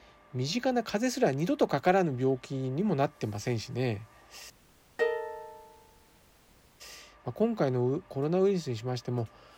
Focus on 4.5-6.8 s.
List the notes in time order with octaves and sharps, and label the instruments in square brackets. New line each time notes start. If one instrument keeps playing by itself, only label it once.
[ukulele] A4 A#4 D#5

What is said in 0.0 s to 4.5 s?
身近な風邪すら二度とかからぬ病気にもなってませんしね、